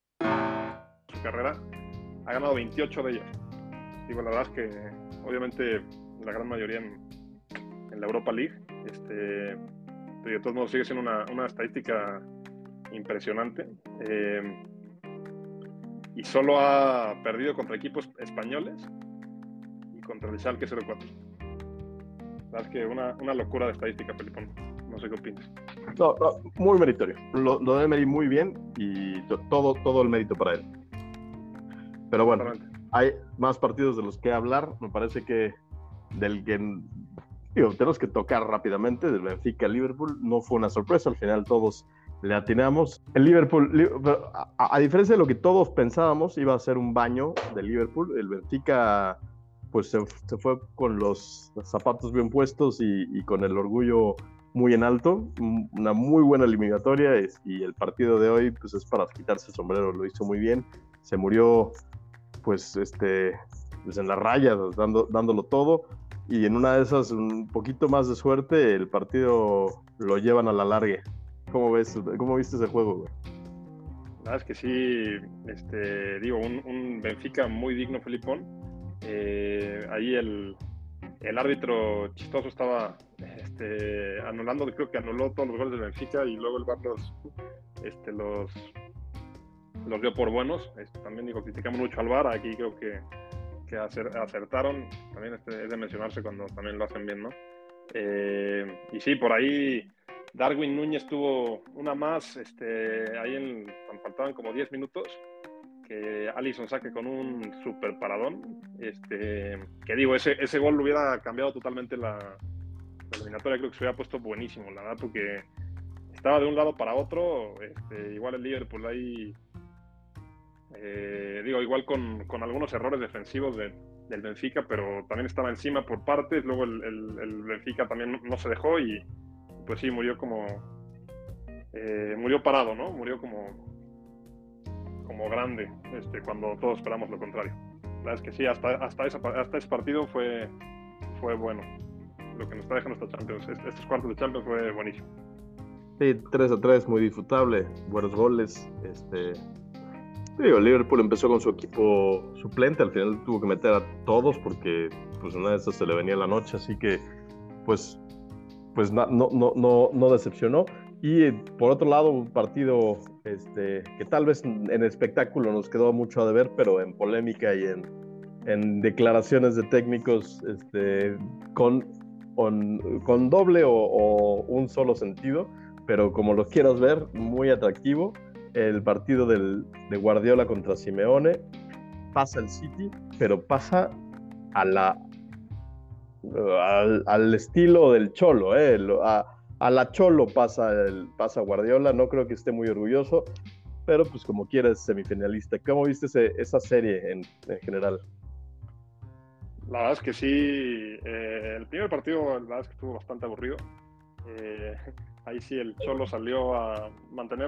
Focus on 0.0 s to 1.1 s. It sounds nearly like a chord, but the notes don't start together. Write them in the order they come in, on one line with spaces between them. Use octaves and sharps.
E3 A2 C3 E2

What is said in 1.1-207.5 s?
su carrera, ha ganado 28 de ellas. Digo, la verdad es que obviamente la gran mayoría en, en la Europa League, este, de todos modos sigue siendo una, una estadística impresionante. Eh, y solo ha perdido contra equipos españoles y contra el Schalke 04. La es que una, una locura de estadística, Felipón. No sé qué opinas. No, muy meritorio. Lo, lo de Emery muy bien y todo, todo el mérito para él. Pero bueno, hay más partidos de los que hablar. Me parece que del que digo, tenemos que tocar rápidamente del Benfica Liverpool. No fue una sorpresa, al final todos le atinamos. El Liverpool, a, diferencia de lo que todos pensábamos, iba a ser un baño de Liverpool. El Benfica, pues se, fue con los zapatos bien puestos y, con el orgullo muy en alto. Una muy buena eliminatoria y el partido de hoy, pues es para quitarse el sombrero. Lo hizo muy bien. Se murió, pues, este, pues en la raya, dando, dándolo todo. Y en una de esas, un poquito más de suerte, el partido lo llevan a la larga. ¿Cómo ves? ¿Cómo viste ese juego, güey? Verdad es que sí, este, digo, un, Benfica muy digno, Felipón. Eh, ahí el, árbitro chistoso estaba este, anulando, creo que anuló todos los goles del Benfica y luego el VAR los, este, los, los dio por buenos. Este, también digo, criticamos mucho al VAR, aquí creo que, que acertaron. También este, es de mencionarse cuando también lo hacen bien, ¿no? Eh, y sí, por ahí Darwin Núñez tuvo una más, este, ahí en, faltaban como 10 minutos, que Allison saque con un super paradón. Este, que digo, ese, ese gol hubiera cambiado totalmente la, eliminatoria, creo que se hubiera puesto buenísimo, la verdad, porque estaba de un lado para otro, este, igual el Liverpool ahí, eh, digo, igual con, algunos errores defensivos del Benfica, pero también estaba encima por partes, luego el, el Benfica también no se dejó y pues sí, murió como. Eh, murió parado, ¿no? Murió como. como grande, este, cuando todos esperamos lo contrario. La verdad es que sí, hasta, hasta, hasta ese partido fue, fue bueno. Lo que nos dejando esta Champions, estos cuartos de Champions fue buenísimo. Sí, 3 a 3, muy disfrutable, buenos goles. Este, digo, Liverpool empezó con su equipo suplente, al final tuvo que meter a todos porque pues una de esas se le venía la noche, así que pues pues no, no, no, no decepcionó. Y eh, por otro lado, un partido este, que tal vez en espectáculo nos quedó mucho a deber, pero en polémica y en, en declaraciones de técnicos este, con, con, doble o, un solo sentido, pero como lo quieras ver, muy atractivo. El partido del, de Guardiola contra Simeone pasa el City, pero pasa a la al, estilo del Cholo, ¿eh? a, la Cholo pasa, el, pasa Guardiola, no creo que esté muy orgulloso, pero pues como quieras, semifinalista. ¿Cómo viste esa serie en, general? La verdad es que sí, eh, el primer partido la verdad es que estuvo bastante aburrido. Eh, ahí sí el Cholo salió a mantener